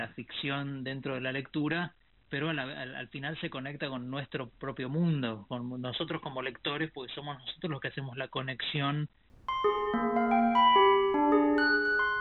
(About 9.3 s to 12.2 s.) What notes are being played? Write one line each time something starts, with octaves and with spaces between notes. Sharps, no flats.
C6
G#4
A#3
F5
G5
B5
G4
D4
G#4
F#6
F#6
C6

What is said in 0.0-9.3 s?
la ficción dentro de la lectura, pero al, al, al final se conecta con nuestro propio mundo, con nosotros como lectores, pues somos nosotros los que hacemos la conexión